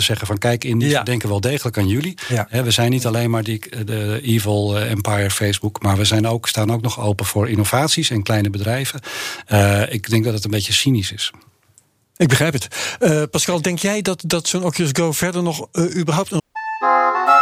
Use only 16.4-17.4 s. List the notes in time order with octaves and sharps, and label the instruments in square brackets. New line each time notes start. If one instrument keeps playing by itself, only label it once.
[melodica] A5
C4 F4 G#4
F#4 A5
[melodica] C#4 F5 [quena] E6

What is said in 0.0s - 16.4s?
zeggen van kijk, indies, ja. we denken wel degelijk aan jullie. Ja. we zijn niet alleen maar die, de evil eh, empire Facebook, maar we zijn ook, staan ook nog open voor innovaties en kleine bedrijven. Uh, ik denk dat het een beetje cynisch is. Ik begrijp het. Uh, Pascal, denk jij dat, dat zo'n Oculus Go verder nog uh, überhaupt een